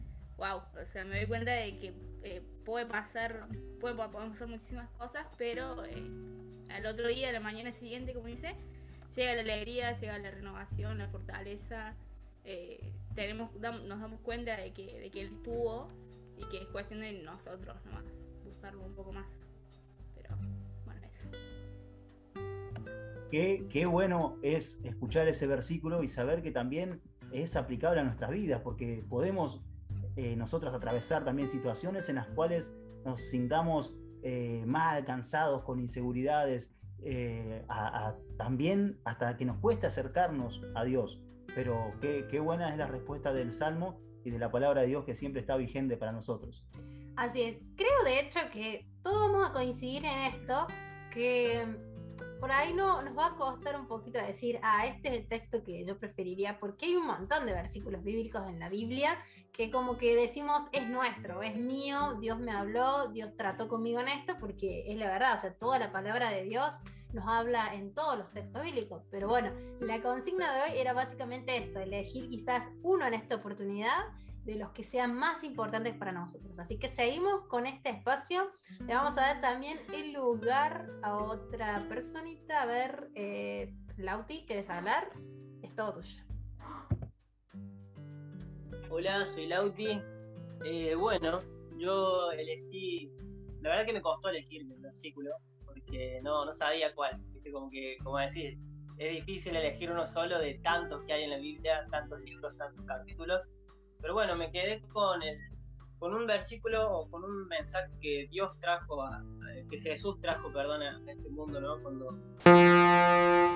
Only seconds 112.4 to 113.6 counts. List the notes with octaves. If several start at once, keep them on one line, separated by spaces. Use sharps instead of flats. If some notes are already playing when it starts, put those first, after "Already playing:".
F3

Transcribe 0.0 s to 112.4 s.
wow, o sea, me doy cuenta de que eh, puede pasar, puede, podemos pasar muchísimas cosas, pero eh, al otro día, a la mañana siguiente, como dice, llega la alegría, llega la renovación, la fortaleza, tenemos, nos damos cuenta de que, de que él estuvo y que es cuestión de nosotros nomás, buscarlo un poco más. Pero bueno, eso. Qué, qué bueno es escuchar ese versículo y saber que también es aplicable a nuestras vidas, porque podemos eh, nosotros atravesar también situaciones en las cuales nos sintamos eh, más alcanzados con inseguridades, eh, también hasta que nos cueste acercarnos a Dios. Pero qué, qué buena es la respuesta del Salmo y de la palabra de Dios que siempre está vigente para nosotros. Así es, creo de hecho que todos vamos a coincidir en esto, que por ahí no, nos va a costar un poquito decir, ah, este es el texto que yo preferiría, porque hay un montón de versículos bíblicos en la Biblia que como que decimos es nuestro, es mío, Dios me habló, Dios trató conmigo en esto, porque es la verdad, o sea, toda la palabra de Dios nos habla en todos los textos bíblicos. Pero bueno, la consigna de hoy era básicamente esto, elegir quizás uno en esta oportunidad de los que sean más importantes para nosotros. Así que seguimos con este espacio. Le vamos a dar también el lugar a otra personita. A ver, eh, Lauti, ¿quieres hablar? Es todo tuyo. Hola, soy Lauti. Eh, bueno, yo elegí, la verdad que me costó elegir el versículo, porque no, no sabía cuál. Como que, como decir, es difícil elegir uno solo de tantos que hay en la Biblia, tantos libros, tantos capítulos. Pero bueno, me quedé con, el, con un versículo o con un mensaje que Dios trajo, a, que Jesús trajo, perdón, a este mundo, ¿no? Cuando,